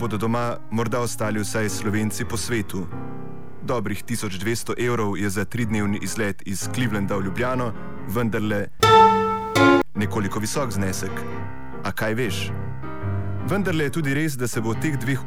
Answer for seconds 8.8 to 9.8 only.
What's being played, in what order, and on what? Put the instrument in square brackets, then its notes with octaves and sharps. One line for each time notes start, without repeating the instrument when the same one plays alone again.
[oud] A4
C#4 F4